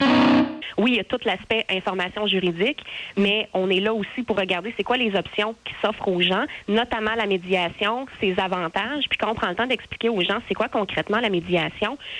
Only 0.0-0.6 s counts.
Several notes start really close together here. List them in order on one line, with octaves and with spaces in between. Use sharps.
C#4 B3 D#4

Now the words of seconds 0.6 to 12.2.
oui, il y a tout l'aspect information juridique, mais on est là aussi pour regarder c'est quoi les options qui s'offrent aux gens, notamment la médiation, ses avantages. Puis quand on prend le temps d'expliquer aux gens c'est quoi concrètement la médiation,